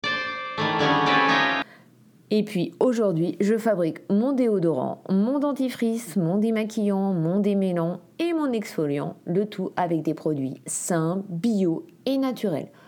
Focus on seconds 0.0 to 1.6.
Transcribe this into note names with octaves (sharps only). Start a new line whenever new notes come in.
C5 D5
D#3 E3 A3
D3 G3 C#4 G#4
C4 C#4 G4 A4 B4 D5
D#4 F4 G4 C#5 D#5 E5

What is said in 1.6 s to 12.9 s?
Et puis aujourd'hui, je fabrique mon déodorant, mon dentifrice, mon démaquillant, mon démêlant et mon exfoliant, le tout avec des produits sains, bio et naturels.